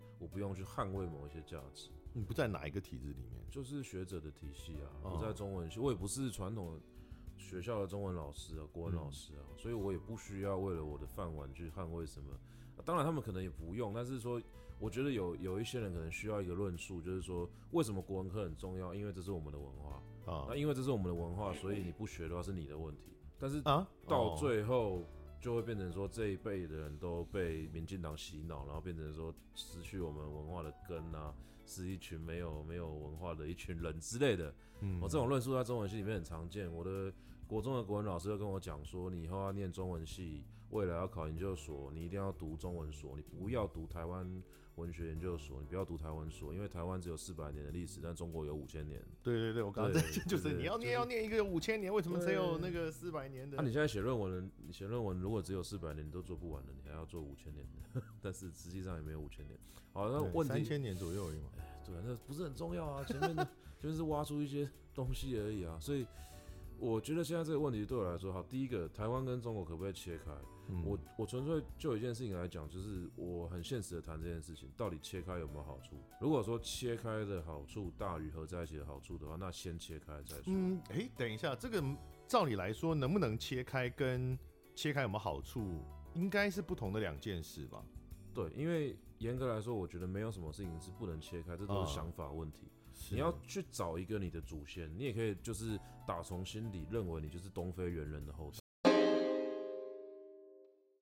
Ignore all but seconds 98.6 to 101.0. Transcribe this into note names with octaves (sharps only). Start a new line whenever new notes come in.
C4 D#4 G4 G#4 C5